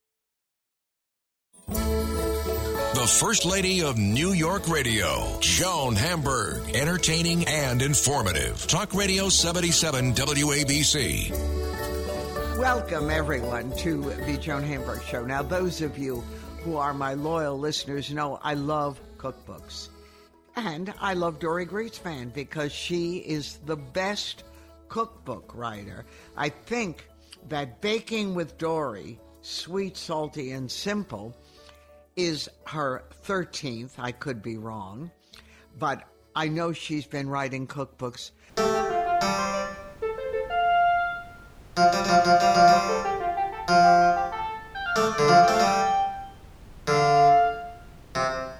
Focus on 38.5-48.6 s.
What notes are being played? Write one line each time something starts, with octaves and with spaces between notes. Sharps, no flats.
A3 G4
G4
F4
F4
G3 A4
C5
D5
A4
C5
A4
F5
F3
G3
G3
F3
F3
G3 F5
F3 D5
G3 C5
A4
G4
F4
G4
A4
F3 F4
G4
F4
G4
A4
G5
F5
A3 D5
D5
D3
F3 D5
A3 G5
F5
G3 G5
D3 F5
C3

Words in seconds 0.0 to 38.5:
The First Lady of New York Radio, Joan Hamburg. Entertaining and informative. Talk Radio 77 WABC. Welcome, everyone, to the Joan Hamburg Show. Now, those of you who are my loyal listeners know I love cookbooks. And I love Dorie Greenspan because she is the best cookbook writer. I think that Baking with Dorie, sweet, salty, and simple, is her 13th. I could be wrong, but I know she's been writing cookbooks